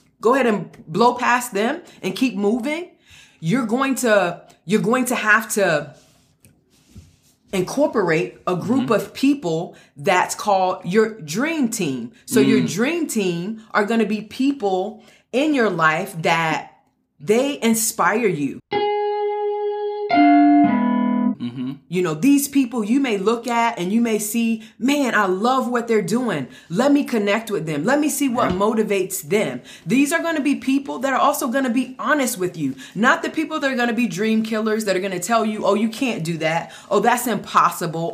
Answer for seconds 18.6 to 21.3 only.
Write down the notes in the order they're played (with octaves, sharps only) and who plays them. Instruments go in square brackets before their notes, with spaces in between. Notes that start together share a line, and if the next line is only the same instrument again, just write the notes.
[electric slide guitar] G#4
D4 F5
G#3 B3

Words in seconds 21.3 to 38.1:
Mm-hmm. You know, these people you may look at and you may see, man, I love what they're doing. Let me connect with them. Let me see what motivates them. These are going to be people that are also going to be honest with you. Not the people that are going to be dream killers that are going to tell you, oh, you can't do that. Oh, that's impossible.